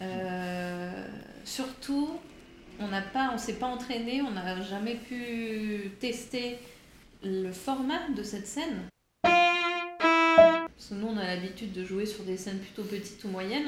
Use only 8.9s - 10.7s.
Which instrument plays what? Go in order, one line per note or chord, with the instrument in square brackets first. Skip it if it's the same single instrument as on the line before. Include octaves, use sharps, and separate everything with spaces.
[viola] F4 [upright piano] F5
[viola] E4
[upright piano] E5